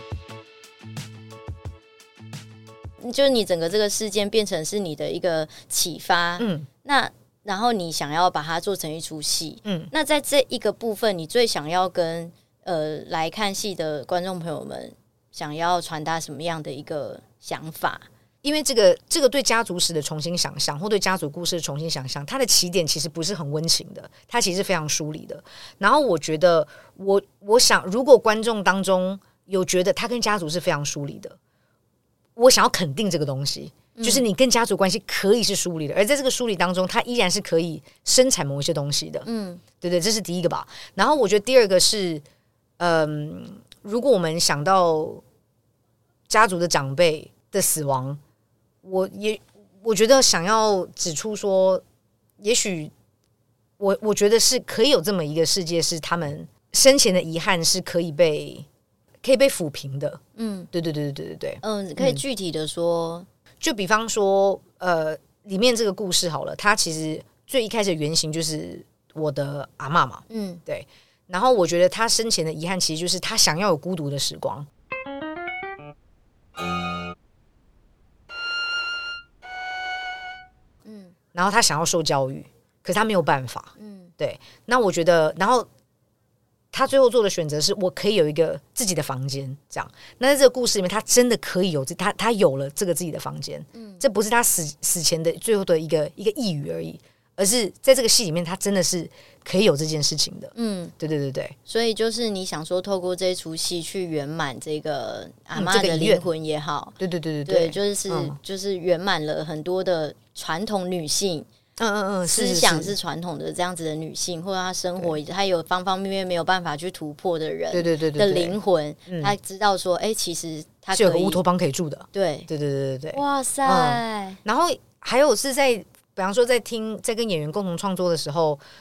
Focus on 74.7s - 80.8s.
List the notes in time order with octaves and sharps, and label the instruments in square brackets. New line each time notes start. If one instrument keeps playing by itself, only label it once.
[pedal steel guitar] C5
C#4
D#4
F4
F#5
G4
D3
[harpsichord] F2 C#5 G5 [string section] F#5 D#6 F6
[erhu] F6
F#5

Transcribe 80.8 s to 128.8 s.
嗯，然后他想要受教育，可是他没有办法。嗯。对，那我觉得，然后他最后做的选择是，我可以有一个自己的房间，这样。那在这个故事里面，他真的可以有这，他他有了这个自己的房间。嗯，这不是他死死前的最后的一个一个呓语而已，而是在这个戏里面，他真的是可以有这件事情的。嗯，对对对对。所以就是你想说，透过这一出戏去圆满这个阿妈的灵魂也好，对对对对对，就是就是圆满了很多的传统女性。嗯嗯嗯，思想是。传统的这样子的女性，或者她生活她有方方面面没有办法去突破的人，对对对的灵魂，她知道说，哎，其实她是有个乌托邦可以住的，对。对对对对对，哇塞！然后还有是在，比方说在听在跟演员共同创作的时候。